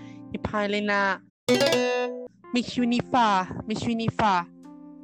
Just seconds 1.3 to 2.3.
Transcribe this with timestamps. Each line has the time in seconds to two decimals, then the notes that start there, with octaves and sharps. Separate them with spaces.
1.48 B3
1.54 G4
1.60 C#4
1.66 E4
1.72 B3